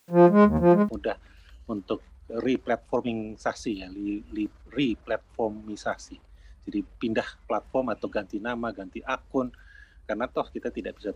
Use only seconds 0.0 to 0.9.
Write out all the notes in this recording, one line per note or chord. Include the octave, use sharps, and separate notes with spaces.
F3
G#3
D#2
F3
G#3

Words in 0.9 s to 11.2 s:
mudah untuk replatformisasi ya replatformisasi. Jadi pindah platform atau ganti nama ganti akun karena toh kita tidak bisa